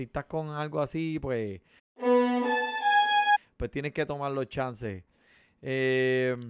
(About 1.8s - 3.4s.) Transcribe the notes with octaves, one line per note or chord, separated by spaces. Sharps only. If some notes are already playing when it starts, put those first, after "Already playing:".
B3
A5
G#5